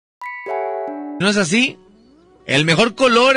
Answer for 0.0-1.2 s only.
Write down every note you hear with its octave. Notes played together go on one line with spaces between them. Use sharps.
B5 B6 C#7
G4 A4 C#5 E5 F#5 G#5
D4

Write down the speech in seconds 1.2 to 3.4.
no es así, el mejor color